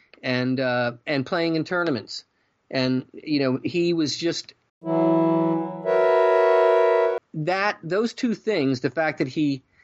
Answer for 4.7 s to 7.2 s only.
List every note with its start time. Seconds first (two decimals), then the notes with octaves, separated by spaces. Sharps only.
4.84 E3 F#3 E4
5.85 F#4 A#4 B4 C#5 E5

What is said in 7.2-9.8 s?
that those two things, the fact that he